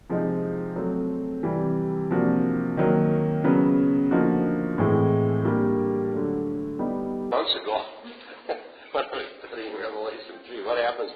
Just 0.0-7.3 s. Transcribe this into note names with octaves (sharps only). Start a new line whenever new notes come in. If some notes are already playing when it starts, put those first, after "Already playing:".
C3 F3 G#3 C4 D#4
F#3 A3 C4
C3 E3 G3
C3 F3 A#3 D4 F#4
D#3 F#3 A#3
C#3 F#3 B3
D3 F3 A#3 D#4 F#4
A2 E3 G#3 C4
G3 A#3 D4 G4
D3 F#3 A3
G3 B3 D#4 G4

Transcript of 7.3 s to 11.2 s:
months ago when I was studying Revelation 3. What happens